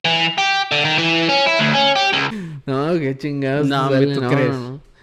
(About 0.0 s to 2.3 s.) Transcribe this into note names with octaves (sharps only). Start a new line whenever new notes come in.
E3
G4
D3
D#3
E3
C#4
E4
D2
C#4
G4
C#2